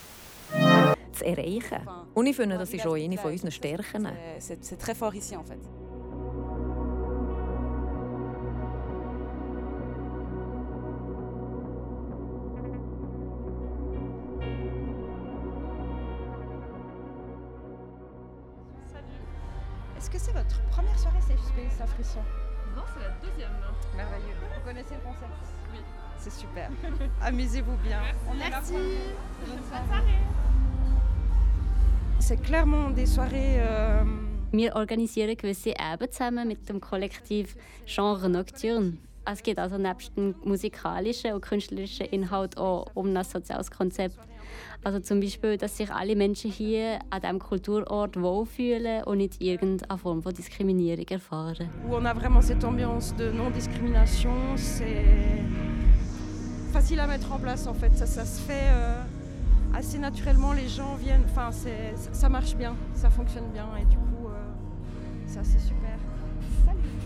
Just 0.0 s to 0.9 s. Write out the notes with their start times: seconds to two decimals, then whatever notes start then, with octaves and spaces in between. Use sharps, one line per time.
0.51 D3 F3 A3 C4 D#5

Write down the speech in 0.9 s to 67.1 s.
zu erreichen. Und ich finde, das ist auch eine von unseren Stärken. c'est très fort ici en fait. Est-ce que c'est votre première soirée Safe Space à Frisson Non, c'est la deuxième. Merveilleux. Vous connaissez le concept Oui. C'est super. Amusez-vous bien. Merci. Merci. Bonne soirée. C'est clairement des soirées. euh, Wir organisieren gewisse Abende zusammen mit dem Kollektiv Genre Nocturne. Es geht also nebst dem musikalischen und künstlerischen Inhalt auch um ein soziales Konzept. Also zum Beispiel, dass sich alle Menschen hier an diesem Kulturort wohlfühlen und nicht irgendeine Form von Diskriminierung erfahren. on a vraiment cette ambiance de non-discrimination. C'est facile à mettre en place en fait. Ça, ça se fait euh, assez naturellement. Les gens viennent. Enfin, ça marche bien, ça fonctionne bien et du coup, euh, ça c'est super.